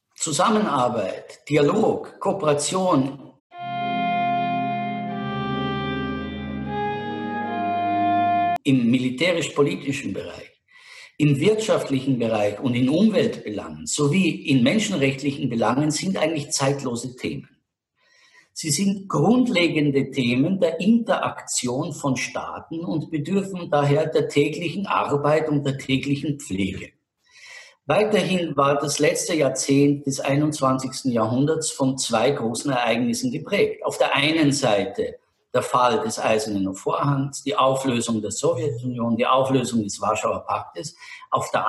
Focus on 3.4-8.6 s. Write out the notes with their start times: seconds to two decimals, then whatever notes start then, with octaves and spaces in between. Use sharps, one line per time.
3.57 C3 F3 G#3 C4 F4
5.12 D#2 C#3 G#3 C4 G4
6.68 G#2 G3 A#3 D#4 G#4
7.46 F4
8.24 G#2 F3 G#3